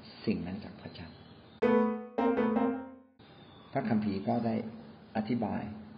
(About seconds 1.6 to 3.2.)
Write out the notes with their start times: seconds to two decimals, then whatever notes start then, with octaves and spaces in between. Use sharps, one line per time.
1.62 A3 B3
2.18 A#3 C4
2.37 A3 B3
2.56 A#3 C4